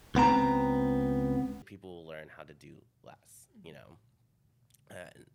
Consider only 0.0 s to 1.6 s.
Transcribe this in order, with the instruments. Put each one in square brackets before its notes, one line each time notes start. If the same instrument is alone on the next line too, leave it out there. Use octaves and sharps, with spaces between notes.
[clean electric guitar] C#2 B3 C4 A#5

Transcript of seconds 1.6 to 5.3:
people will learn how to do less, you know. And